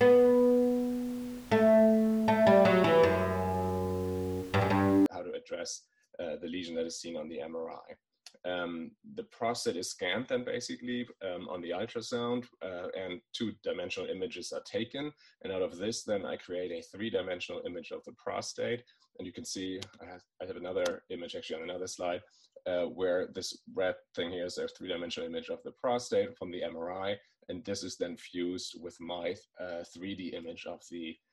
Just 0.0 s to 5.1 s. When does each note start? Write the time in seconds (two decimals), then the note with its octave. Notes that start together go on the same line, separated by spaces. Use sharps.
0.01 B3
1.52 A3
2.28 A3
2.47 G3
2.65 F#3
2.84 E3
3.03 F#2
4.54 G2
4.61 F#2
4.70 G2